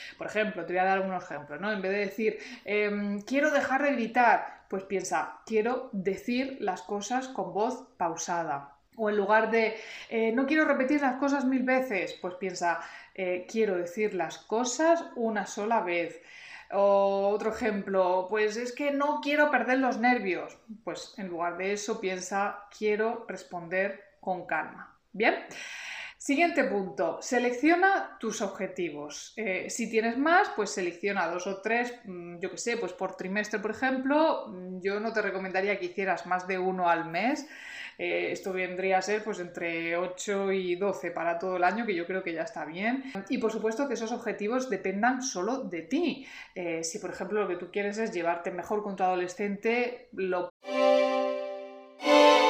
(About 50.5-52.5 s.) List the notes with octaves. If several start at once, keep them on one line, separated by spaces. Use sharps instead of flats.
C4 G4 D5
B3 D4 A4 C5 F#5